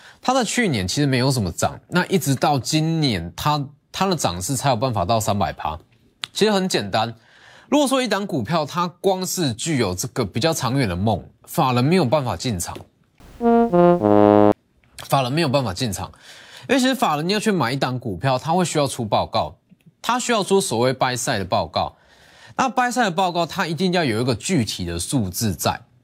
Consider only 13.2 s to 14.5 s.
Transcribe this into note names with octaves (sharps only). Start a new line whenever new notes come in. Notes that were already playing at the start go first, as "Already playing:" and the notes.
A#3
F3
G#2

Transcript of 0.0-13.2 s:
它在去年其实没有什么涨？那一直到今年，它它的涨势才有办法到三百趴。其实很简单，如果说一档股票它光是具有这个比较长远的梦，法人没有办法进场，